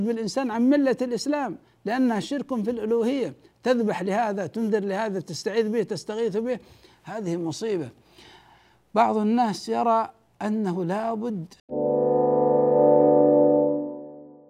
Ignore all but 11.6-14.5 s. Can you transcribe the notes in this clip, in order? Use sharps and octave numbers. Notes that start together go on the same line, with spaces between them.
D2 B3 D4